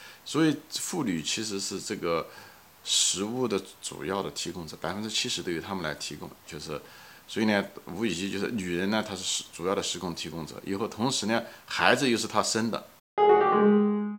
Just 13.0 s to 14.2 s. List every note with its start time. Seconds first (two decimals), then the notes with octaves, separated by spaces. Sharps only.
13.18 G#4
13.29 F#4
13.41 G4
13.52 G#3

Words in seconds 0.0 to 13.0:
所以妇女其实是这个食物的主要的提供者，百分之七十都由他们来提供，就是。所以呢，无疑就是女人呢，她是主要的食供提供者。以后同时呢，孩子又是她生的，